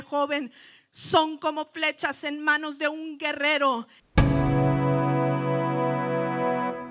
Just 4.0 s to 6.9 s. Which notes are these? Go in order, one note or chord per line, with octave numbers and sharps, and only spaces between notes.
C#3 F#3 B3 E4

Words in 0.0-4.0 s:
joven son como flechas en manos de un guerrero.